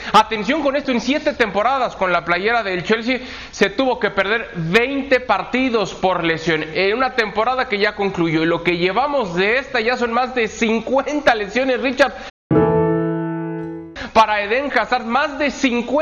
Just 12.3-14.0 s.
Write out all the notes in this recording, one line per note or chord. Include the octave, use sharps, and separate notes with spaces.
E3 A4